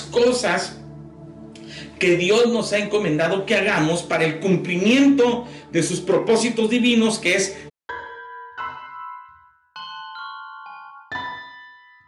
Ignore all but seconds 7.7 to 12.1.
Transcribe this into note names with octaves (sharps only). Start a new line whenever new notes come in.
A#4 B5 G6 G#6
B5 C6 E6 F#6
A5 C6 F#6 F#7 G7
C#6 F6
G#5
B5 A6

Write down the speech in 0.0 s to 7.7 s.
cosas que Dios nos ha encomendado que hagamos para el cumplimiento de sus propósitos divinos, que es